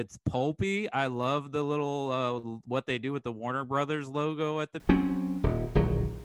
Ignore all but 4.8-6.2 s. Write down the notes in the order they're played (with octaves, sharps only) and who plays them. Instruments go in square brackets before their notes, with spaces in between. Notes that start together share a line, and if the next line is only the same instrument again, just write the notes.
[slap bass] F#3 C4 C#4
D#1
D1 A#1 D#3 F#3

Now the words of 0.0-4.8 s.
It's pulpy. I love the little uh, what they do with the Warner Brothers logo at the